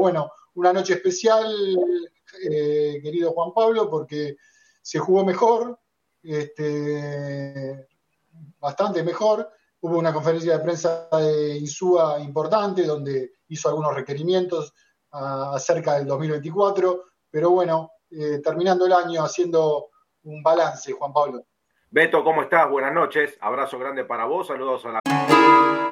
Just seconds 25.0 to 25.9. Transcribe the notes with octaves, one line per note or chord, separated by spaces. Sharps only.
D3 C#4
E4 G#4 A#4 D5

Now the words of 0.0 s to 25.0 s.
bueno, una noche especial, eh, querido Juan Pablo, porque se jugó mejor, este, bastante mejor. Hubo una conferencia de prensa de Insúa importante donde hizo algunos requerimientos uh, acerca del 2024, pero bueno, eh, terminando el año haciendo un balance, Juan Pablo. Beto, ¿cómo estás? Buenas noches. Abrazo grande para vos, saludos a la